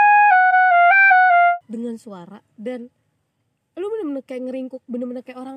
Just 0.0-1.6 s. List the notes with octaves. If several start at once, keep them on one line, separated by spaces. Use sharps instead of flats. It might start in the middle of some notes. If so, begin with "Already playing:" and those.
Already playing: G#5
F#5
F#5
F5
G5
F#5
F5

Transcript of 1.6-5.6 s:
dengan suara dan lo bener-bener kayak ngeringkuk bener-bener kayak orang